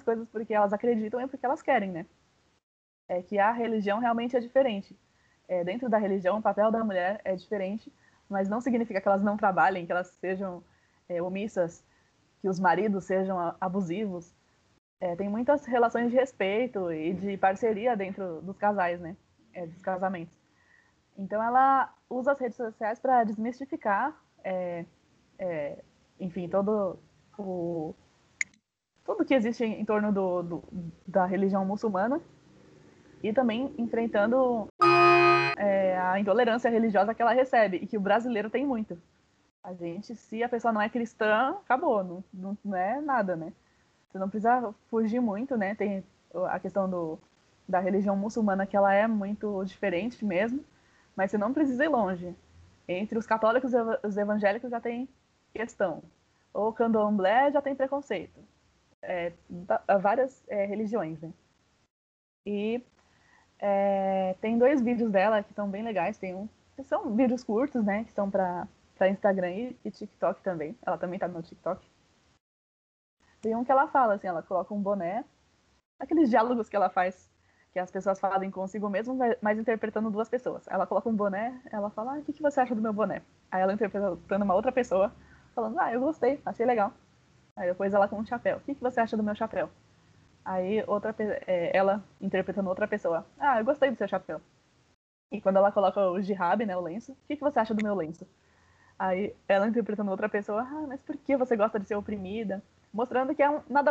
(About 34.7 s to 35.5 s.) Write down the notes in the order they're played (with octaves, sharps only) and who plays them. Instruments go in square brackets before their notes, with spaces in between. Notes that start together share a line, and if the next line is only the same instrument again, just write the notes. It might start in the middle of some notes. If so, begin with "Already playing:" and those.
[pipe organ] C#3 G#5 G6 [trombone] F4 [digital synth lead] D#6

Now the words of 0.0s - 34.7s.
coisas porque elas acreditam e porque elas querem, né? É que a religião realmente é diferente é, dentro da religião, o papel da mulher é diferente, mas não significa que elas não trabalhem, que elas sejam é, omissas, que os maridos sejam abusivos. É, tem muitas relações de respeito e de parceria dentro dos casais, né? É, dos casamentos. Então ela usa as redes sociais para desmistificar, é, é, enfim, todo o tudo que existe em torno do, do da religião muçulmana e também enfrentando